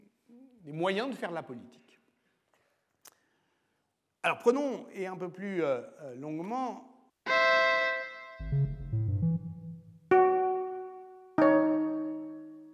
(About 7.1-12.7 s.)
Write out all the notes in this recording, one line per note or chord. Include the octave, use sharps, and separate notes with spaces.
C5 E5
G#1
C#3
F1
F1
A2
G2
E3
F#4
D#4 C#5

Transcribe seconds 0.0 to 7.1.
moyens de faire la politique. Alors prenons, et un peu plus euh, euh, longuement,